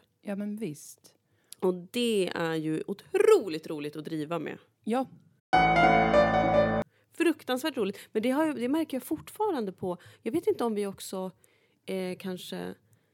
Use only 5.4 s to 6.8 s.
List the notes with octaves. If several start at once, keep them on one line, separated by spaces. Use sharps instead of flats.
A1 F#5
F5
A2 F#5
A1 D5
F#5
A2
D5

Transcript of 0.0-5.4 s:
Ja, men visst. Och det är ju otroligt roligt att driva med. Ja,